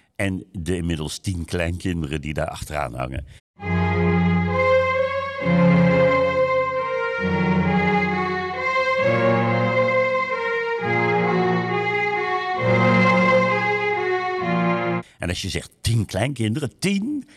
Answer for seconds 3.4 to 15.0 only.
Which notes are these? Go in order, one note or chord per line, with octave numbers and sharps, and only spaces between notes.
F#2 F3 G#4
G#4
C5
C#5
F2 C#3 F3 C5
A#4
F2 D#3 F#3
G#4
F#4
C5
A#2 F#3 C#5
C5
A#4
A#2 F3 G#4
F#4
G#4
F#4
A#2 F#3 C5
G#4
F#4
A#2 F3 F4